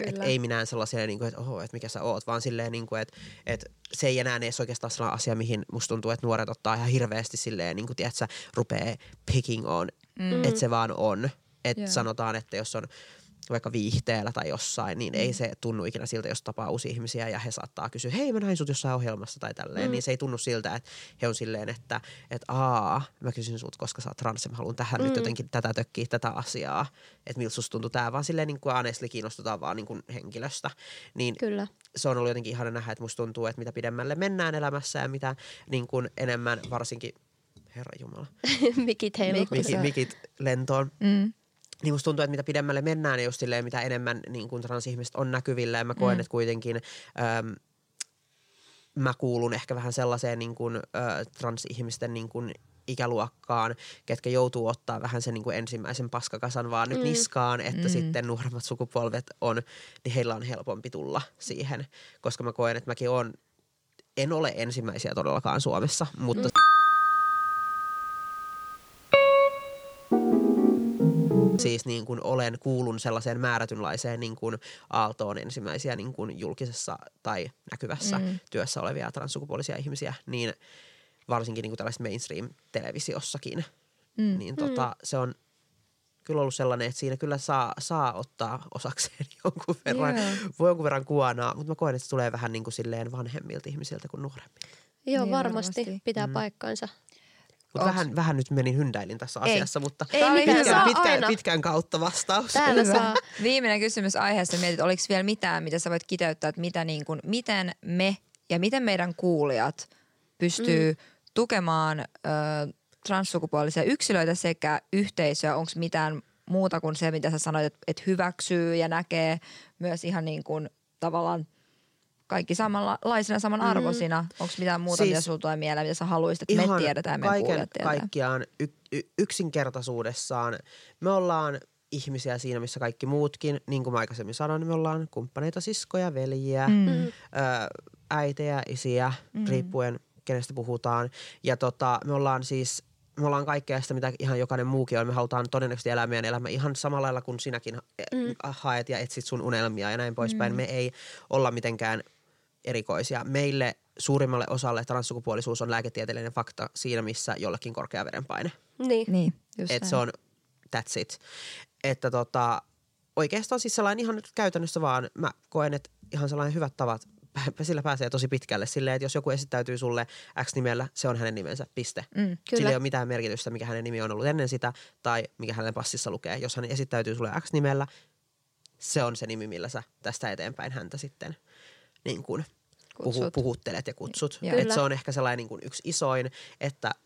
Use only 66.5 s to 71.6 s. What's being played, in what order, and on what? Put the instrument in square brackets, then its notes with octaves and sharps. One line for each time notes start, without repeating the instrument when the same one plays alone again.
[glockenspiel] D#6 G6
[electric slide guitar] C#5
[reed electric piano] A#3 D#4 F4 G4 A#4 F#5
A3 B3 C4 E4 G4 G#4
A3 B3 C#4 D#4 F#4 G4
A#3
D#3 E3 A3 C4 A#4
C3 F#3 G3 E4 G#4 A4